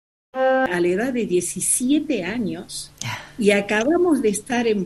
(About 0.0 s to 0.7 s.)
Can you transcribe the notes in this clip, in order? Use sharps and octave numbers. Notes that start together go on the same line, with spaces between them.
C4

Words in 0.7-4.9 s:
a la edad de 17 años. Y acabamos de estar en